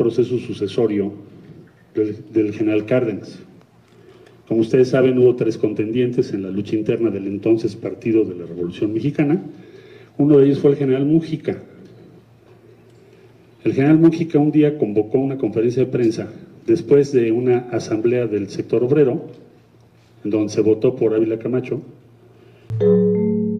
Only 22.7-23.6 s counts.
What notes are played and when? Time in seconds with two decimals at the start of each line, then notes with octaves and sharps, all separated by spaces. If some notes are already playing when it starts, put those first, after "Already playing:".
Already playing: A2
22.80 F#3 G#4 B4
23.15 A3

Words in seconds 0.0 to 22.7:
proceso sucesorio del general Cárdenas. Como ustedes saben, hubo tres contendientes en la lucha interna del entonces Partido de la Revolución Mexicana. Uno de ellos fue el general Mújica. El general Mújica un día convocó una conferencia de prensa después de una asamblea del sector obrero, en donde se votó por Ávila Camacho,